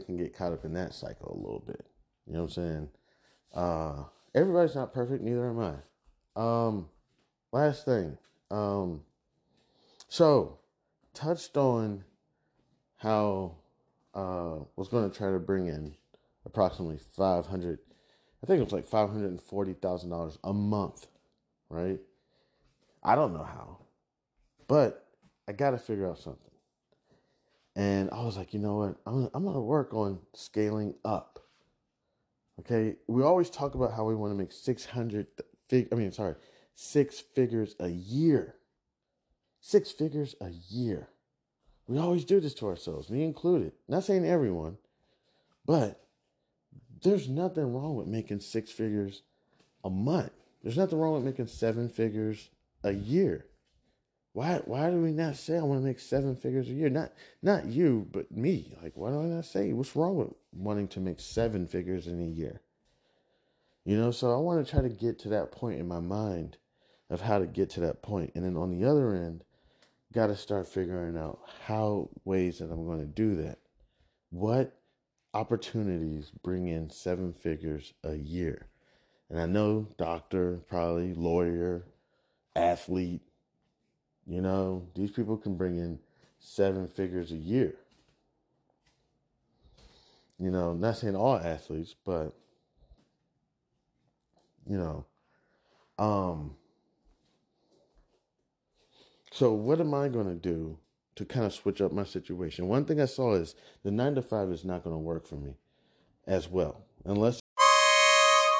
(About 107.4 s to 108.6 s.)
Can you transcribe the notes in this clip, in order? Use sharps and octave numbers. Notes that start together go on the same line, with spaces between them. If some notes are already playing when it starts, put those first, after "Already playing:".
C#5 D#5 C6